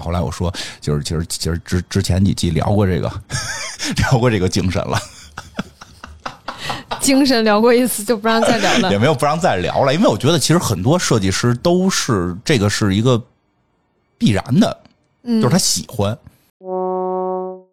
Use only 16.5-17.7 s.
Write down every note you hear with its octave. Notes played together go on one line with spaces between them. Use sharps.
F#3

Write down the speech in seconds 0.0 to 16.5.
后来我说，就是其实其实之之前几期聊过这个，聊过这个精神了，精神聊过一次，就不让再聊了。也。没有不让再聊了，因为我觉得其实很多设计师都是这个是一个必然的，嗯。就是他喜欢，